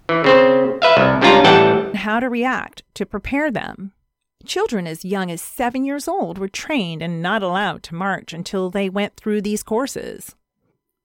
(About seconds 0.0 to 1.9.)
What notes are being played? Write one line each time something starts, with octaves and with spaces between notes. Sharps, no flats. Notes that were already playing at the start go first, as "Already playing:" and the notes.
E3
C#3 C4 C5
B4 E5 F5
C2
C#2 G3 C#4 D4 F4 A#5
A1 E3 G3 F#5 G5 A5